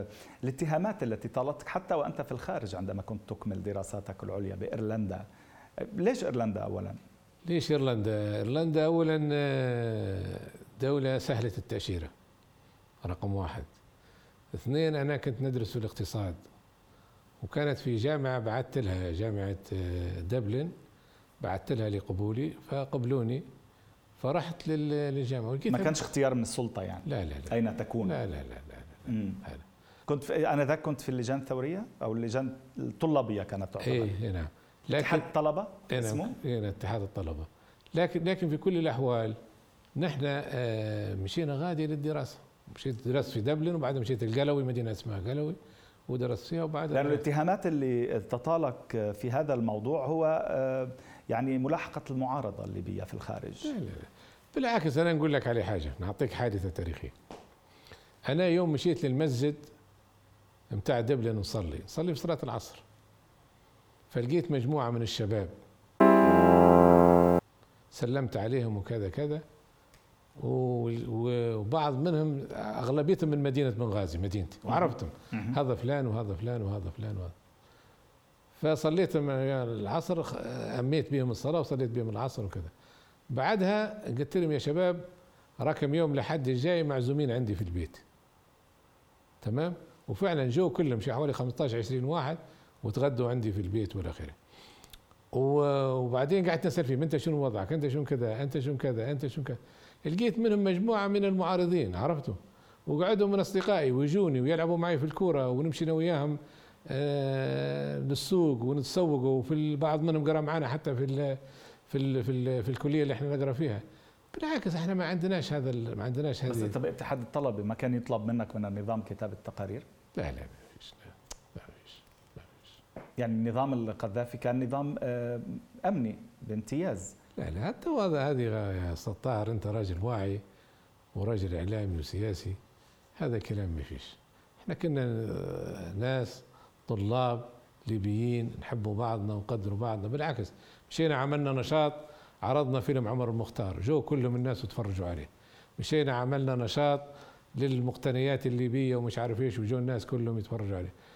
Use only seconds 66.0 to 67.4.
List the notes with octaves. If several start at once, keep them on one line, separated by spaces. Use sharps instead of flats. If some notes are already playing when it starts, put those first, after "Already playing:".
Already playing: G3 C4 E4 G#4
F2